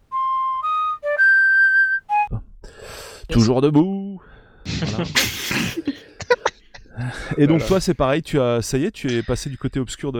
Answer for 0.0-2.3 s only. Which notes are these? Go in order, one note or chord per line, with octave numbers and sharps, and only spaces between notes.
C6
D#6
D5
G6
G#5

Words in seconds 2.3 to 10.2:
top. Toujours debout. Voilà. Et donc Voilà. toi, c'est pareil, tu as, ça y est, tu es passé du côté obscur de